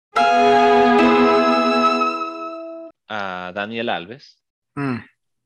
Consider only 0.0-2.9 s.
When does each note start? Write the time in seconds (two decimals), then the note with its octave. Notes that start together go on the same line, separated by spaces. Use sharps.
0.16 B3 G#4 F5 G#5 E6
0.99 E4 C5 E6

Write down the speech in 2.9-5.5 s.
a Daniel Alves. Mm.